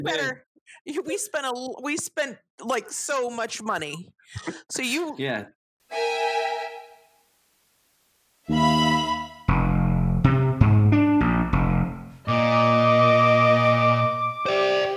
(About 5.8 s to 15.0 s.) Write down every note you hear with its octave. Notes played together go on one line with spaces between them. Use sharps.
A#4 E5 G5 G#5
D#2 E5 F5 B5
F1
C3
G#2
D4
A#1
F1
A#2 D#5 D6
G4 C5 D5